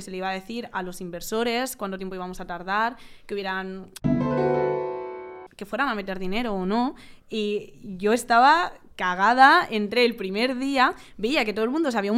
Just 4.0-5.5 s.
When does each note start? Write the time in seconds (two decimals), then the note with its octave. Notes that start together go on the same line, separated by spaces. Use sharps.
4.04 D3 G3 B3 D4 E4
4.21 A4 C5
4.31 B4
4.37 F#4 A4
4.54 F#4 A4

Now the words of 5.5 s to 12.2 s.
que fueran a meter dinero o no y yo estaba cagada entre el primer día, veía que todo el mundo sabía un